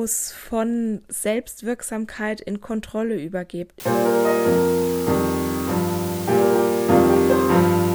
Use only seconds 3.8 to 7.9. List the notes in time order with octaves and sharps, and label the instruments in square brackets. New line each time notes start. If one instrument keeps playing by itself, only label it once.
[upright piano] A#2 G3 C5
A#4
D#5
F2 F3 A#4
F2 D#3 G3
G2 F3
A#2 G3 G4
A#4
G4
F2 D#3 G3 F4
G4
C5
G2 F3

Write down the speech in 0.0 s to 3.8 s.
es von Selbstwirksamkeit in Kontrolle übergeht.